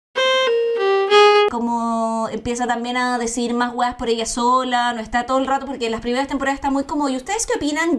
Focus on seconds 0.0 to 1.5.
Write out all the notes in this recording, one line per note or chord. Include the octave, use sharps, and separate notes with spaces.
C5
A#4
G4
G#4